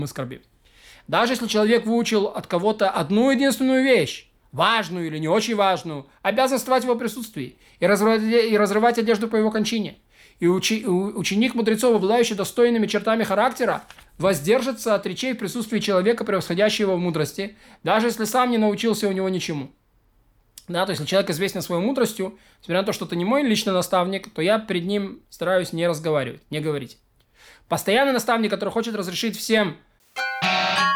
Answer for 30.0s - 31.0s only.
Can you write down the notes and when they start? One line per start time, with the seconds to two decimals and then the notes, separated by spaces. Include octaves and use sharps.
30.16 C5 G5 F#6
30.43 F#3 G3 D#5 E5 F#5
30.76 D#5 G#5 C#6 F6 G#6 F#7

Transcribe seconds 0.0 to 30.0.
скорбим. Даже если человек выучил от кого-то одну единственную вещь, важную или не очень важную, обязан вставать в его присутствии и разрывать, и разрывать одежду по его кончине. И ученик мудрецов, обладающий достойными чертами характера, воздержится от речей в присутствии человека, превосходящего в мудрости, даже если сам не научился у него ничему. Да, то есть, если человек известен своей мудростью, несмотря на то, что это не мой личный наставник, то я перед ним стараюсь не разговаривать, не говорить. Постоянный наставник, который хочет разрешить всем